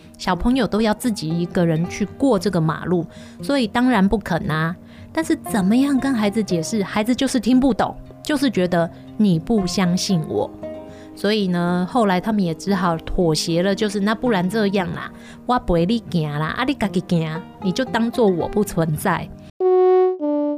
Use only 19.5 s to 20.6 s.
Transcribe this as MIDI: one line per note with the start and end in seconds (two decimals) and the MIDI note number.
19.61 20.12 66
20.21 20.53 62